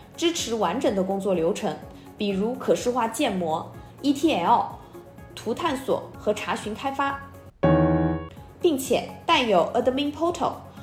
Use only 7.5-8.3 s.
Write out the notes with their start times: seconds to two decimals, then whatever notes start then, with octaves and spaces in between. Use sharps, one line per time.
7.63 E2 D#3 C#5